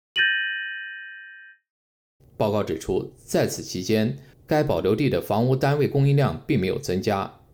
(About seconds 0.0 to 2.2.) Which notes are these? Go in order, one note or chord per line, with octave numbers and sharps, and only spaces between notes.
G6 A6 A#6 D#7 F#7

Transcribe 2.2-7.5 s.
报告指出，在此期间，该保留地的房屋单位供应量并没有增加，